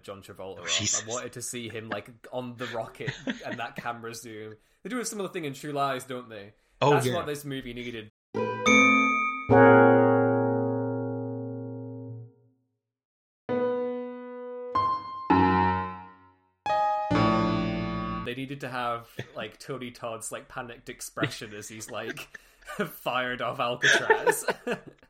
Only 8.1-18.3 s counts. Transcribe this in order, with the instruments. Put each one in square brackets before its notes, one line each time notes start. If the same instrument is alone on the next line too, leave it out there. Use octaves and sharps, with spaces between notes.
[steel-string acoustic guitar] G4 A#4 B4
[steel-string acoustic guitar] A3 C4 [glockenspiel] D#6 C#7 D7
[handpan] A#2 C4 G#4 A#4 C#5 F#5
[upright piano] B3
C6
F#2
[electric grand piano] D#5 G#5
[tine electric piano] A#1 [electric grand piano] A2 D4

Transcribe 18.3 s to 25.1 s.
They needed to have like Tony Todd's like panicked expression as he's like fired off Alcatraz.